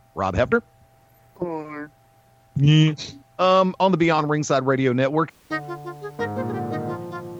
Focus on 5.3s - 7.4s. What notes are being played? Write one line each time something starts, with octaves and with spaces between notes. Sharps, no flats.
D3 D#4
F4
F4
G#4
G#2 A#4
A#2 C5
G#4
D3 G4
D#3 D#4
F3 F4
F4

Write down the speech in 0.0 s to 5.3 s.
Rob Hefner. Yeah. Um, on the Beyond Ringside Radio Network